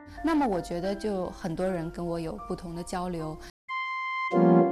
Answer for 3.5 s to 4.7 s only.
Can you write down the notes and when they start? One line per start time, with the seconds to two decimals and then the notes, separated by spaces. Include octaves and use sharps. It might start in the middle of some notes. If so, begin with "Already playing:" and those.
3.69 C6
4.33 F3 G3 A#3 B3 C#4 F4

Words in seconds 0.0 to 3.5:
那么我觉得，就很多人跟我有不同的交流。